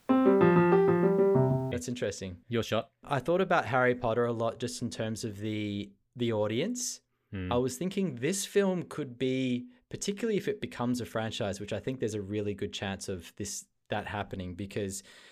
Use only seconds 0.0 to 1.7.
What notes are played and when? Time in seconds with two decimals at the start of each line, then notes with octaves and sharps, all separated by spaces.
0.09 C4
0.26 G3
0.41 F3
0.56 F3
0.72 G4
0.88 F3
1.03 G3
1.18 G3
1.35 C3
1.50 C3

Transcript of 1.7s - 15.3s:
That's interesting. Your shot. I thought about Harry Potter a lot just in terms of the the audience. Hmm. I was thinking this film could be particularly if it becomes a franchise, which I think there's a really good chance of this that happening because